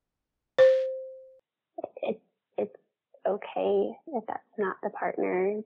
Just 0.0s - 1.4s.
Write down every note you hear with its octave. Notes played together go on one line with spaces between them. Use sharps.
C5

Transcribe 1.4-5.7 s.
it, it's okay if that's not the partner